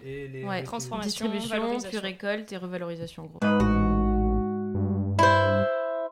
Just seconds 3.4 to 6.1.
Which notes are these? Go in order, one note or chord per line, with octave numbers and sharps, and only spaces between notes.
G#2 B4 D#5
A1 F#4
G2
E4 C5